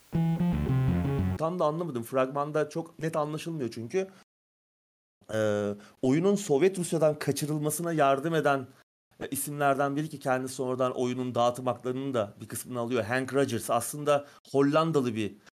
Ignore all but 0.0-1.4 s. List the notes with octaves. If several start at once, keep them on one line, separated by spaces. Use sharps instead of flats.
E3
F3
D2
C3
F2
C#3
F#2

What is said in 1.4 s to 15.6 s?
Tam da anlamadım. Fragmanda çok net anlaşılmıyor çünkü. E, oyunun Sovyet Rusya'dan kaçırılmasına yardım eden e, isimlerden biri ki kendisi sonradan oyunun dağıtım haklarının da bir kısmını alıyor. Hank Rogers aslında Hollandalı bir